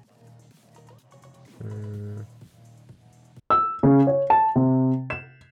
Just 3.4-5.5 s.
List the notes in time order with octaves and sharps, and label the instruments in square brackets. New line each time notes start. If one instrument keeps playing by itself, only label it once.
[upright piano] E6
C#3
C#5
A5
C3
E7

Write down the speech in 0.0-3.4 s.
Hum...